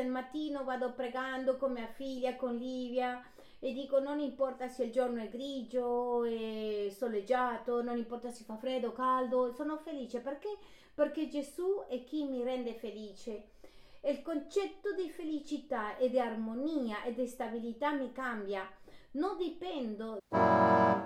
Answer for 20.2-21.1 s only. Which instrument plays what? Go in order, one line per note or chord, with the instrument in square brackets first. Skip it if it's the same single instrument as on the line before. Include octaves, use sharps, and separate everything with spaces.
[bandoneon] F#2 A#2 F#3 G3 E4